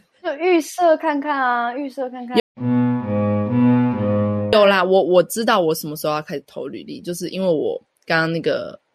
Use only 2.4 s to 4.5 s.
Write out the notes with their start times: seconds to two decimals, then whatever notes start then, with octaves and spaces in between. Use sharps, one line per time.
2.59 B2
3.04 G#2
3.50 B2
3.95 G#2